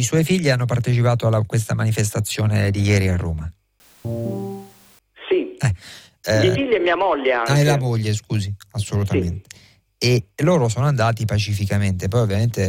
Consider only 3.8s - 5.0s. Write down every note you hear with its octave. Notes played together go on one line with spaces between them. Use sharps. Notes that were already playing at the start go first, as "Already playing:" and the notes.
A#2
G3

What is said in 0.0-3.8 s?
suoi figli hanno partecipato a questa manifestazione di ieri a Roma?